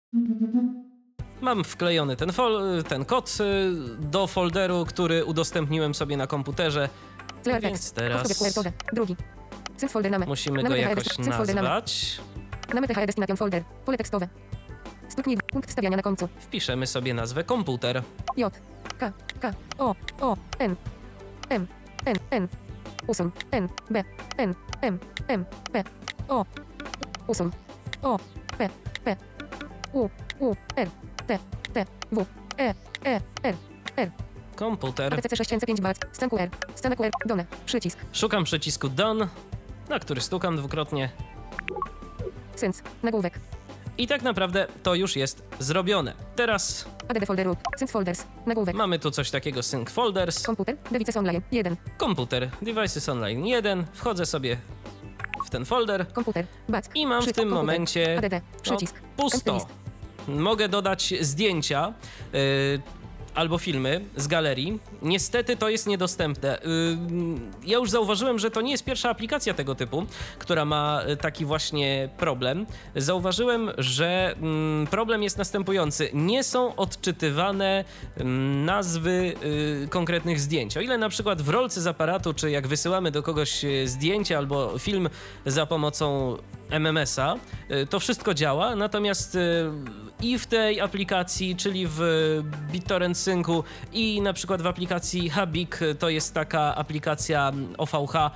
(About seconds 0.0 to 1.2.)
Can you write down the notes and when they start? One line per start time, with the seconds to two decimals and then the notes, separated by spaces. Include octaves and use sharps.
0.13 A#3
0.27 A3
0.39 A3
0.53 B3